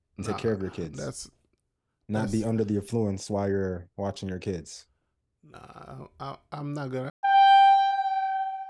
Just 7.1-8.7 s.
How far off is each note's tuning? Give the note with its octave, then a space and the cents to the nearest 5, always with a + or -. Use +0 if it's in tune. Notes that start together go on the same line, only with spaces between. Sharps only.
G5 +5
G5 -30